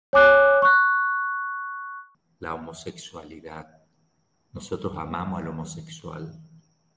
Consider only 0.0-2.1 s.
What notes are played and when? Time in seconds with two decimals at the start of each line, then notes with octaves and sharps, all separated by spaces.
0.13 C#5 G#5 D6 F#6
0.62 C#6 F#6